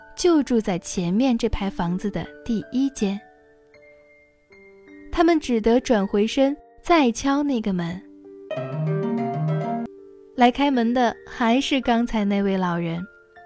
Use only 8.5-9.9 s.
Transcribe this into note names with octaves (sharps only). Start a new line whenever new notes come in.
D#5
C3 E5
D#3
G3
A#3
C3 F5
D#3
G3 E5
A#3 F5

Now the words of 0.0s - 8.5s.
就住在前面这排房子的第一间。”他们只得转回身再敲那个门，